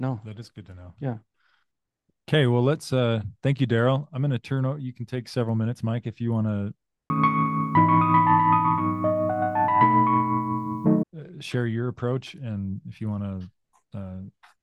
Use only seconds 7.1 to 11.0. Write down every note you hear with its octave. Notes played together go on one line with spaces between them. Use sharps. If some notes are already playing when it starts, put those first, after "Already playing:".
Already playing: D#3 A3 C#4 C#6 D#6
C#6
G#2 E3 B3 D#4 B5
C#6
D#6
B5
A5
B5
D#6
C#6
G#2 F#3 B3 D#4 C#6
D#5
F#5
F#5
A5
B5
B2 A3 D#4 B5
C#6
D#3 F#3 A3 D#4